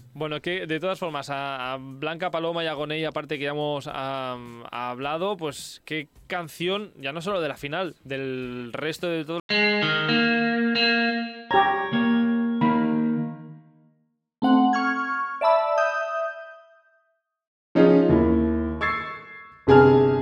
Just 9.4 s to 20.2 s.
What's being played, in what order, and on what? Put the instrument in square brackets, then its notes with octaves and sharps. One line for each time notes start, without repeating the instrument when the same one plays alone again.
[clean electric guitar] G#3
D#3
A#3
A#3
[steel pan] G4 A#5 [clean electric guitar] C#5
[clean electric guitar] A#3 C#5
[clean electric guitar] D#3 A#3 D#4 [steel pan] B5
[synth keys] A3 C4 F#5
C#6 F6 G#6
D5 E5 A5 B5 E6
E5 D#6 G6
[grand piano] F3 C#4 D#4 F4 G#4
D#2 E4
C#6 E6 G#6 A6 C7
G1 C3 G#4 G#5 A5 F6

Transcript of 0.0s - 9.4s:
Bueno, que de todas formas, a, a Blanca Paloma y a Gonei, aparte que ya hemos hablado, pues qué canción, ya no solo de la final, del resto de todos